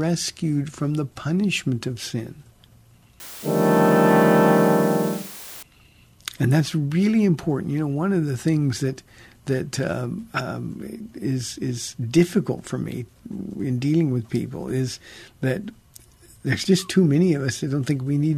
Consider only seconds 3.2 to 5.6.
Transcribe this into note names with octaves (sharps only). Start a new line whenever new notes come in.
D3 D#3 F3 G3 A3 C#4